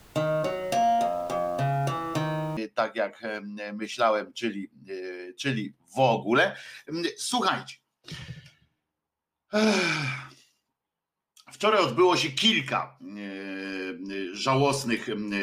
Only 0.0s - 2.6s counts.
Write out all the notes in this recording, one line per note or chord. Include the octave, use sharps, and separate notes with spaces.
D#3
F#3
A#3
F2
F2
C#3
E3
D#3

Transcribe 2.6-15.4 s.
tak, jak myślałem, czyli, czyli w ogóle. Słuchajcie. Wczoraj odbyło się kilka żałosnych,